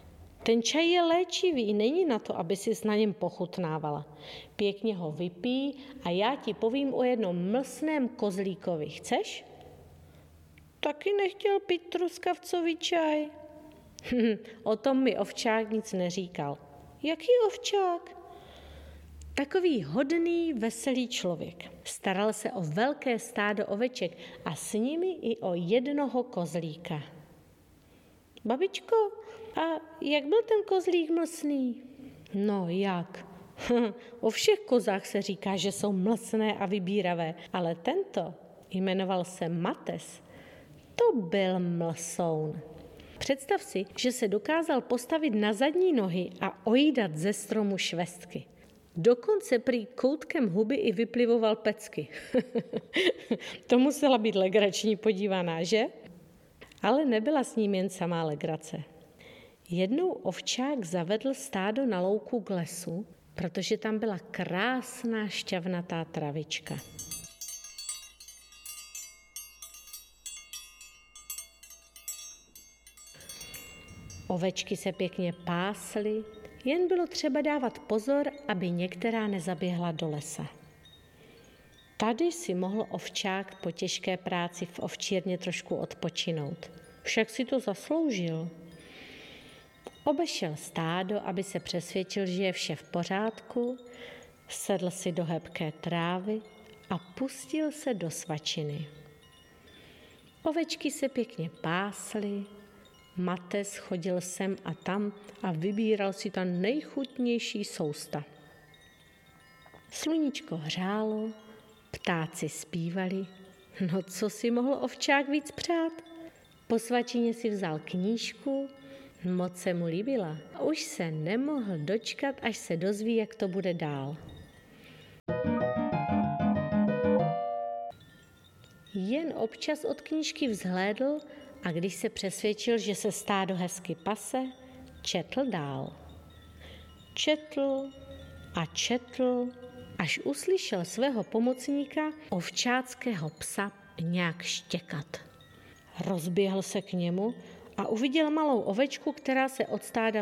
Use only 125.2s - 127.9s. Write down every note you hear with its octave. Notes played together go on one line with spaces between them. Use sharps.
B2 B4 D#5
A#3 D4
B2 D#5 F#5
A#3 D4
D3 F5 G#5
G#3 B3 D4
D3
G#3 B3 D4
D3 D#5 F#5
G#3 D4
D3 B4 D#5
G#3 D4
D#3 D5 F5